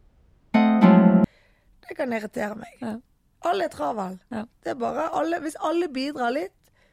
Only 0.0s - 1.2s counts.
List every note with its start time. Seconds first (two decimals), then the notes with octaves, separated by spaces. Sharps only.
0.54 A3 C4 D#5 F#5
0.81 F3 F#3 G#3 A3 C4 E4